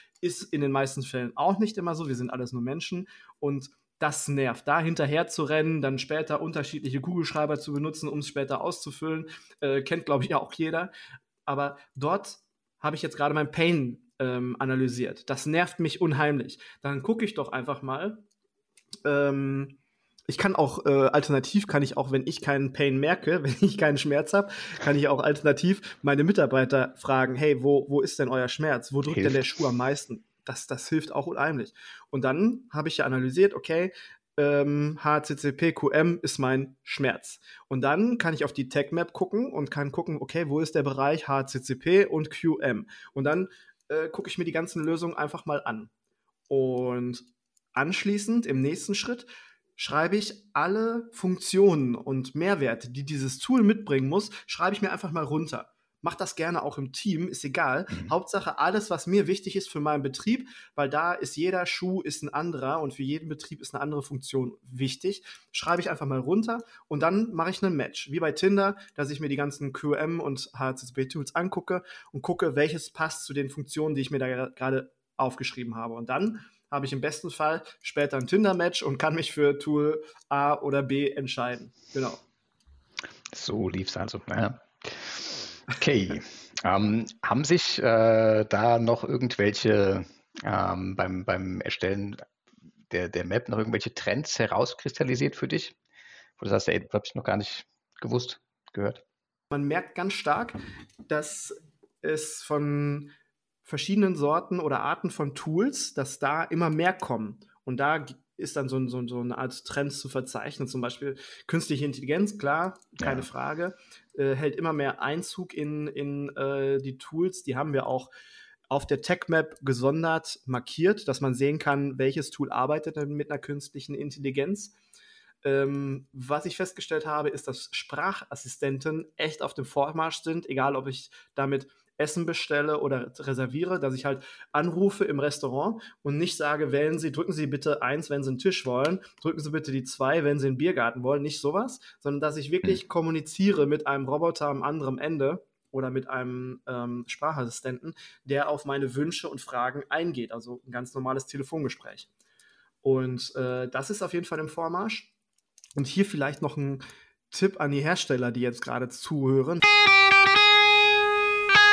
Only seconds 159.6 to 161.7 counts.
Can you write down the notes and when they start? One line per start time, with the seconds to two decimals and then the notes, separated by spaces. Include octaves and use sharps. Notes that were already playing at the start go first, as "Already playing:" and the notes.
159.64 G#4
159.87 G4
160.12 G4
160.27 G4
160.36 G#4
161.49 G4
161.55 G#4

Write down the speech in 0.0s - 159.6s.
Ist in den meisten Fällen auch nicht immer so. Wir sind alles nur Menschen und das nervt. Da hinterher zu rennen, dann später unterschiedliche Kugelschreiber zu benutzen, um es später auszufüllen, äh, kennt, glaube ich, auch jeder. Aber dort habe ich jetzt gerade mein Pain ähm, analysiert. Das nervt mich unheimlich. Dann gucke ich doch einfach mal, ähm, ich kann auch äh, alternativ kann ich auch, wenn ich keinen Pain merke, wenn ich keinen Schmerz habe, kann ich auch alternativ meine Mitarbeiter fragen, hey, wo wo ist denn euer Schmerz? Wo drückt hilft. denn der Schuh am meisten? Das das hilft auch unheimlich. Und dann habe ich ja analysiert, okay, ähm, HCCP QM ist mein Schmerz. Und dann kann ich auf die Tag Map gucken und kann gucken, okay, wo ist der Bereich HCCP und QM? Und dann äh, gucke ich mir die ganzen Lösungen einfach mal an. Und anschließend im nächsten Schritt schreibe ich alle Funktionen und Mehrwerte, die dieses Tool mitbringen muss, schreibe ich mir einfach mal runter. Mach das gerne auch im Team, ist egal. Mhm. Hauptsache alles, was mir wichtig ist für meinen Betrieb, weil da ist jeder Schuh ist ein anderer und für jeden Betrieb ist eine andere Funktion wichtig. Schreibe ich einfach mal runter und dann mache ich einen Match. Wie bei Tinder, dass ich mir die ganzen QM und HCCP-Tools angucke und gucke, welches passt zu den Funktionen, die ich mir da gerade aufgeschrieben habe. Und dann habe ich im besten Fall später ein Tinder-Match und kann mich für Tool A oder B entscheiden. Genau. So lief's also. Ja. Okay. ähm, haben sich äh, da noch irgendwelche ähm, beim, beim Erstellen der, der Map noch irgendwelche Trends herauskristallisiert für dich? Wo du sagst, ey, habe ich noch gar nicht gewusst, gehört. Man merkt ganz stark, dass es von verschiedenen Sorten oder Arten von Tools, dass da immer mehr kommen. Und da ist dann so, so, so eine Art Trend zu verzeichnen. Zum Beispiel künstliche Intelligenz, klar, keine ja. Frage, äh, hält immer mehr Einzug in, in äh, die Tools. Die haben wir auch auf der TechMap gesondert markiert, dass man sehen kann, welches Tool arbeitet denn mit einer künstlichen Intelligenz. Ähm, was ich festgestellt habe, ist, dass Sprachassistenten echt auf dem Vormarsch sind, egal ob ich damit Essen bestelle oder reserviere, dass ich halt anrufe im Restaurant und nicht sage, wählen Sie, drücken Sie bitte eins, wenn Sie einen Tisch wollen, drücken Sie bitte die zwei, wenn Sie einen Biergarten wollen, nicht sowas, sondern dass ich wirklich hm. kommuniziere mit einem Roboter am anderen Ende oder mit einem ähm, Sprachassistenten, der auf meine Wünsche und Fragen eingeht, also ein ganz normales Telefongespräch. Und äh, das ist auf jeden Fall im Vormarsch. Und hier vielleicht noch ein Tipp an die Hersteller, die jetzt gerade zuhören.